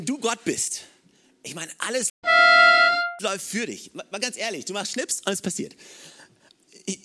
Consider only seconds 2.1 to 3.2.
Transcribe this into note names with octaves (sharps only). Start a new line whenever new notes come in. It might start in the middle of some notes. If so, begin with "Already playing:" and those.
E5 F5 F6